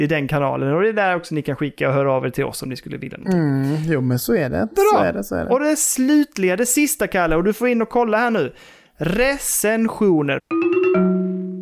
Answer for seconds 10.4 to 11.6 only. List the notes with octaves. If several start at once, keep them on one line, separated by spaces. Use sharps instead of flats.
E4
F4
F#4
F#4
F#3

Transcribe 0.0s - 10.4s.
är den kanalen och det är där också ni kan skicka och höra av er till oss om ni skulle vilja någonting. Mm, jo, men så är det. Bra. Så är det, så är det. Och det slutliga, det sista Kalle, och du får in och kolla här nu. Recensioner